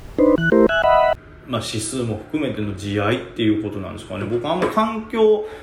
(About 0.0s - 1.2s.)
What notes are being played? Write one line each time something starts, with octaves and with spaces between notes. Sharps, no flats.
D4 D#4 B4 C5
E3 F#6
A3 E4 G4 A#4 C5
E5 G#5 F#6
D#5 E5 F#5 B5